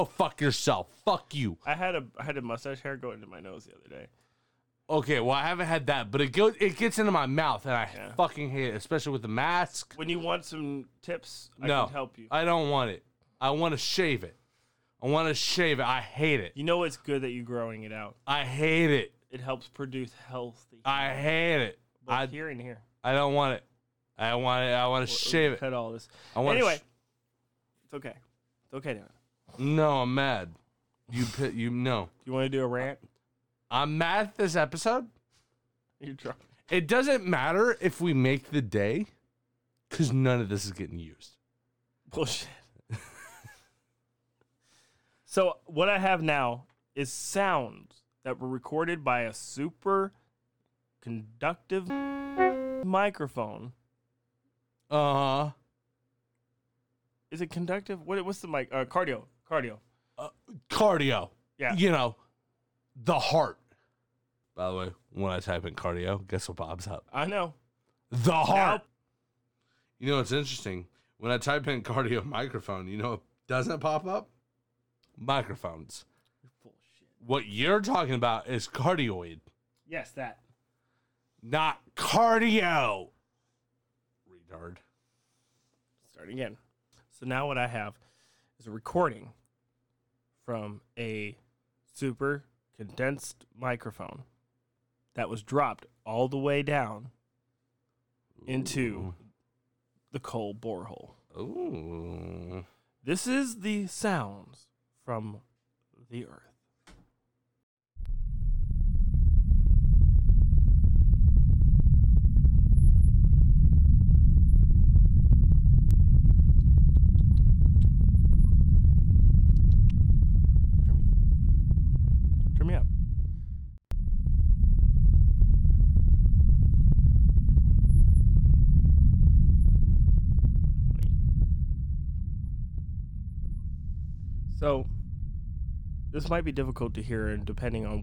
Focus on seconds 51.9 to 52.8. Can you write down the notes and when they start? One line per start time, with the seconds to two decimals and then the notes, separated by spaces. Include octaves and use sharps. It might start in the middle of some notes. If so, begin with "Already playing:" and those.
Already playing: C#4
52.38 C4 F#4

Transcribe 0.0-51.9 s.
fuck yourself. Fuck you. I had a I had a mustache hair go into my nose the other day. Okay, well I haven't had that, but it goes it gets into my mouth and I Yeah. fucking hate it, especially with the mask. When you want some tips, I no. can help you. I don't want it. I want to shave it. I want to shave it. I hate it. You know it's good that you're growing it out. I hate it. It helps produce healthy. I hate it. both I here and here. I don't want it. I want it. I want to shave it. Cut all this. I want Anyway, Sh- it's okay. It's okay, Dan. no, I'm mad. You pit. You no. You want to do a rant? I'm mad at this episode. You're drunk. It doesn't matter if we make the day, because none of this is getting used. Bullshit. so what I have now is sounds that were recorded by a super conductive